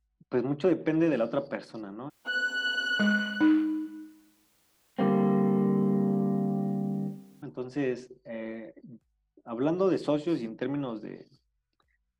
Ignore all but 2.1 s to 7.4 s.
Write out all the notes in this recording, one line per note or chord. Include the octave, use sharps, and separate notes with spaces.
F#6
G#3
D#4
D3 G3 A#3 C4